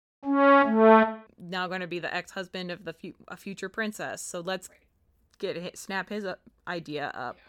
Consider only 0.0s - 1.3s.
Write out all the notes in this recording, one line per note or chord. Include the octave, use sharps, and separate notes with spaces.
C#4
A3